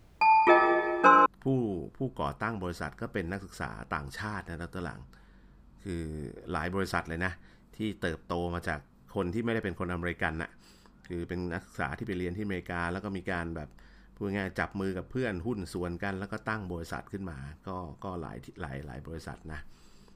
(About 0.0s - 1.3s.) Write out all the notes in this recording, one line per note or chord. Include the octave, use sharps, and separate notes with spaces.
A5
F4 G#4 A#4 D#5 G5
D4 A#4 C5 G#5 C6 E6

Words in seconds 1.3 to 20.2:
ผู้ผู้ก่อตั้งบริษัทก็เป็นนักศึกษาต่างชาตินะดรหลังคือหลายบริษัทเลยนะที่เติบโตมาจากคนที่ไม่ได้เป็นคนอเมริกันน่ะคือเป็นนักศึกษาที่ไปเรียนที่อเมริกา แล้วก็มีการแบบพูดง่ายจับมือกับเพื่อนหุ้นส่วนกัน แล้วก็ตั้งบริษัทขึ้นมา ก็ก็หลายหลายหลายบริษัทนะ